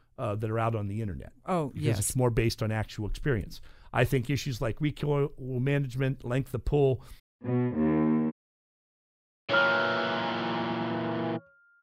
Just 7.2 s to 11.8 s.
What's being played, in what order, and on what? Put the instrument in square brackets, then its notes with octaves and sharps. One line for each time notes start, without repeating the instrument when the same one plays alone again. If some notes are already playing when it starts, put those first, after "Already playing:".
[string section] B2
D#2
[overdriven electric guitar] A#2 E3 [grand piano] C#5 F6